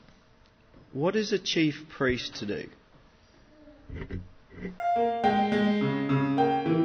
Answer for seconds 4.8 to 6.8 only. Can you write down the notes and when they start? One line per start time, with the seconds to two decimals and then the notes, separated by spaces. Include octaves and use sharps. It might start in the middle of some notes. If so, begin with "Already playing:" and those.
Already playing: F5
4.96 A#3
5.24 G#3 G5
5.52 G#3
5.81 C#3
6.09 C#3
6.37 A#3 G5
6.66 E3